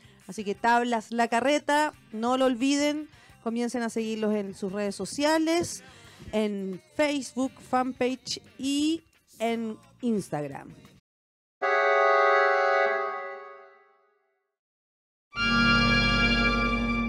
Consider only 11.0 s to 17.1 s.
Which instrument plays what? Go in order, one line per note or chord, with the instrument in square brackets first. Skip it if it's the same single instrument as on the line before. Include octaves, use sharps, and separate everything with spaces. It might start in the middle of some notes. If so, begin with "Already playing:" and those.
[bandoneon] G4 G#4 C#5 E5 F#5
[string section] G1 A#2 D6 [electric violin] F6 G#6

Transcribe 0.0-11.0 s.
Así que tablas la carreta, no lo olviden, comiencen a seguirlos en sus redes sociales, en Facebook, fanpage y en Instagram.